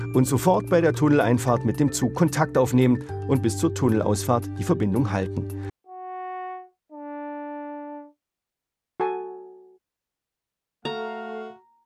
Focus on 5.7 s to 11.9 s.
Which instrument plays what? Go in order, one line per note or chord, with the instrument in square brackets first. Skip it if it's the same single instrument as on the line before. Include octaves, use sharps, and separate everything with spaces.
[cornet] F#4
D4
[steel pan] F#4 A4 G#5 A5
[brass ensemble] A3 F5 [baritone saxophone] F#4 [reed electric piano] A4 [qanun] A#5